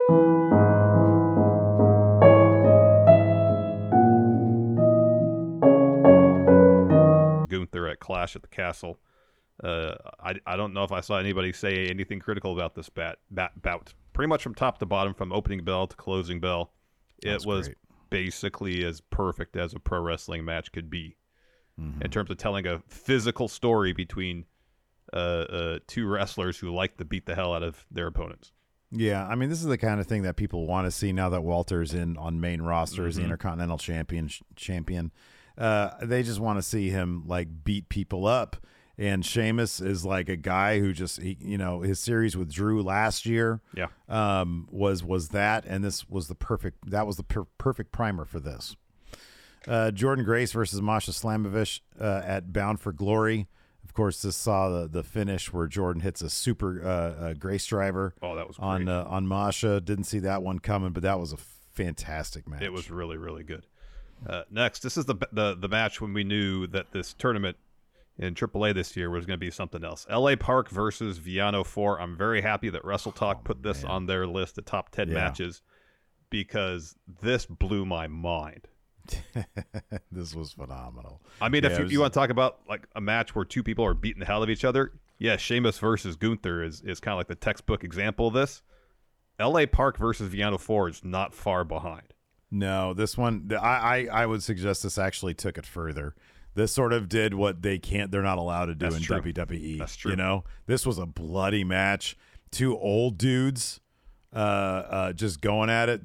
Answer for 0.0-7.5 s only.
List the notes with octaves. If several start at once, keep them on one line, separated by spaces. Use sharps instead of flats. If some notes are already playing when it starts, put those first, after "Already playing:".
Already playing: B4
E3
G#2
E3
G#2
G#2
E3 C#5
G#2 D#5
E3 E5
G#2
A#2 F#5
A#2
E3 D#5
E3
C#3 C#5
F#2 C#5
F#2 B4
D#3 D#5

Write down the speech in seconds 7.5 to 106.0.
Gunther at Clash at the Castle. Uh, I, I don't know if I saw anybody say anything critical about this bat, bat bout. Pretty much from top to bottom, from opening bell to closing bell, That's it was great. basically as perfect as a pro wrestling match could be Mm-hmm. in terms of telling a physical story between uh, uh, two wrestlers who like to beat the hell out of their opponents. Yeah, I mean, this is the kind of thing that people want to see now that Walter's in on main roster as the Mhm. Intercontinental Champion. Champion, uh, they just want to see him like beat people up. And Sheamus is like a guy who just, he, you know, his series with Drew last year, Yeah. um, was was that, and this was the perfect. That was the per- perfect primer for this. Uh, Jordynne Grace versus Masha Slamovich uh, at Bound for Glory. Of course, this saw the, the finish where Jordynne hits a super uh, uh, Grace driver. Oh, that was on uh, on Masha. Didn't see that one coming, but that was a fantastic match. It was really, really good. Uh, next, this is the, the the match when we knew that this tournament in AAA this year was going to be something else. LA Park versus Villano 4. I'm very happy that Wrestle Talk put this on their list of top 10 Yeah. matches because this blew my mind. this was phenomenal. I mean, Yeah, if you, was- you want to talk about like a match where two people are beating the hell out of each other, yeah, Sheamus versus Gunther is, is kind of like the textbook example of this. LA Park versus Villano 4 is not far behind. No, this one, I, I, I would suggest this actually took it further. This sort of did what they can't, they're not allowed to do That's in true. WWE. That's true. You know, this was a bloody match. Two old dudes, uh, uh, just going at it.